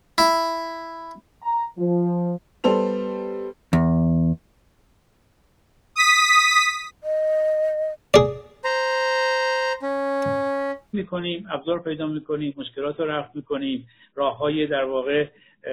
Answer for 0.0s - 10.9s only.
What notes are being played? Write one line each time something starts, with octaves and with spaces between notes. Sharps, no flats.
E4
A#5
F3
G3 B3 A4 C5 F7
E2
D#6 B6
D#5
G#4 D5
C5 A#5
C#4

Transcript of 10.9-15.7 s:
می‌کنیم ابزار پیدا می‌کنیم مشکلات رو رفع می‌کنیم راه های در واقع